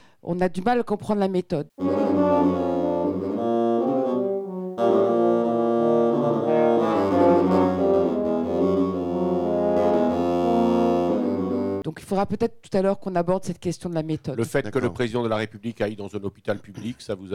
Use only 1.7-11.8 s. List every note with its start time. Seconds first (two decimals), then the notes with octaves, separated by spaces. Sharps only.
1.79 F#2 C#4
1.88 G2
1.96 G#2
2.04 G2
2.12 F#2 D4
2.29 F2
2.41 F#2 C#4
2.52 F2
2.79 D4
3.04 G2
3.12 F#2
3.20 G2
3.28 G#2
3.37 A#2
3.78 B2 C4
3.87 C#3
3.95 C3
4.04 B2
4.12 G3
4.44 F#3
4.78 A#2 G3
4.90 A2
5.02 A#2
5.11 F3
5.44 A#2 E3
5.78 D#3
6.10 B2 D3
6.21 A#2
6.31 A2
6.41 A#2 D#3
6.77 A2 E3
6.94 G2
7.10 F#2 F3
7.18 G2
7.26 F#2
7.35 G2
7.43 F#2 F#3
7.51 G2
7.59 F#2
7.76 F2 G3
7.93 F2
8.03 E2
8.10 G#3
8.24 E2
8.43 F2 G3
8.59 F#2
8.76 F#2
8.93 F2
9.09 F#3
9.42 G#3
9.76 F2
9.92 E2
10.09 F2
10.42 A#3
11.09 G#2 B3
11.22 G2
11.36 F#2
11.42 B3
11.50 G2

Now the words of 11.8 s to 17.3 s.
Donc il faudra peut-être tout à l'heure qu'on aborde cette question de la méthode. Le fait que le président de la République aille dans un hôpital public, ça vous